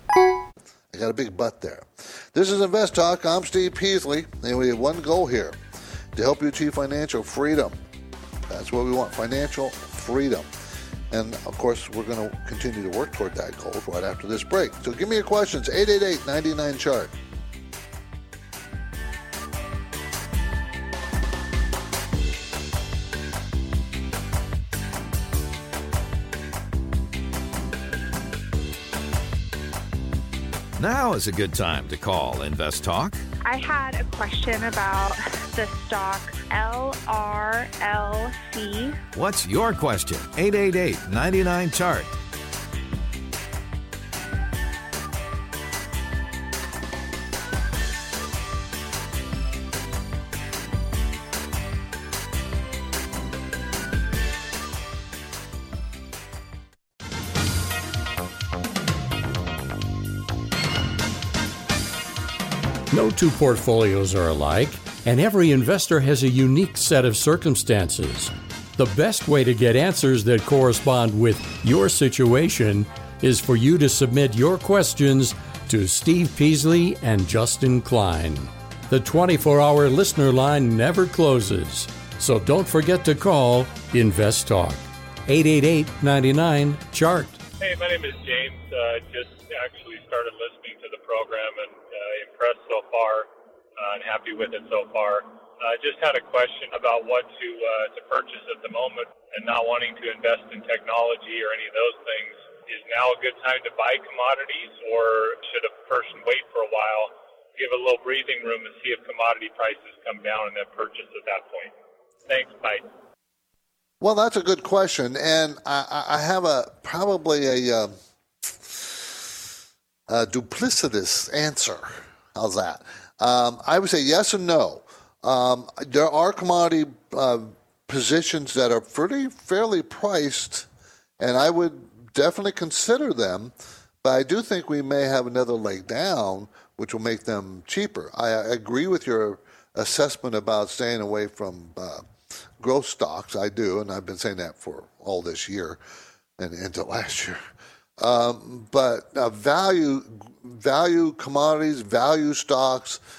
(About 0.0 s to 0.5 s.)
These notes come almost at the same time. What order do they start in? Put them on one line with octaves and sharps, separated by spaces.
G#5 B5 F#4